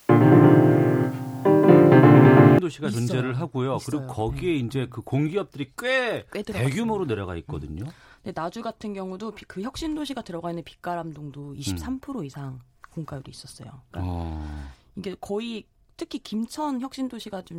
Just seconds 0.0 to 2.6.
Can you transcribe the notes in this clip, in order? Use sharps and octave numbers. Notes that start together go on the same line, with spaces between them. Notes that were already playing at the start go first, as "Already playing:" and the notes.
A#2 D3
C3 D#3
D3 F3
C3 D#3
D#3 G3
G3
D3 F3
C3 D#3
A#2 D3
C3
C3
A#2 D3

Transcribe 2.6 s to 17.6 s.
도시가 있어요. 존재를 하고요. 있어요. 그리고 거기에 네. 이제 그 공기업들이 꽤, 꽤 대규모로 내려가 있거든요. 음. 근데 나주 같은 경우도 그 혁신 도시가 들어가 있는 빛가람동도 23% 음. 이상 공가율이 있었어요. 그러니까 어. 이게 거의 특히 김천 혁신도시가 좀